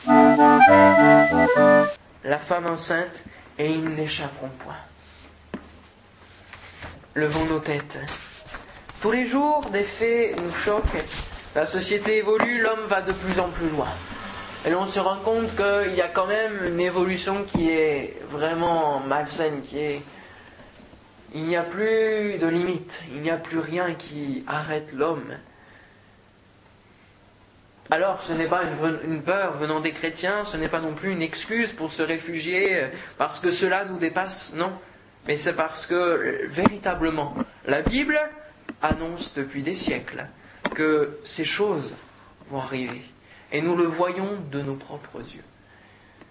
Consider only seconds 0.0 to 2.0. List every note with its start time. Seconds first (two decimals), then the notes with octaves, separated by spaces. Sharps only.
0.06 D3 B3 D4 E5
0.36 D3 B3 D4
0.60 G5
0.66 G2 G3 D4 E5
0.96 D3 A3 D4
1.27 E2 E3 B3 D4
1.37 E5
1.46 B4
1.56 D3 G3 B3 D4 D5